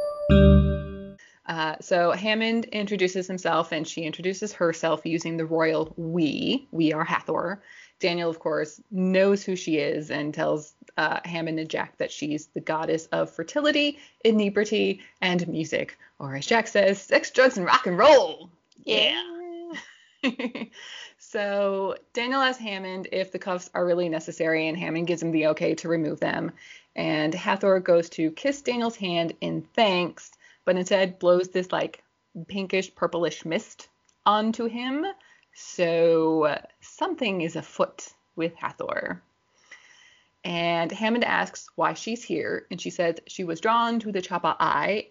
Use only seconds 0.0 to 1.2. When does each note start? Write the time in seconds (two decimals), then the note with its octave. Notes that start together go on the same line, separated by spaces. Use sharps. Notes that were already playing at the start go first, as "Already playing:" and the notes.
Already playing: D5
0.30 D2 D3 G3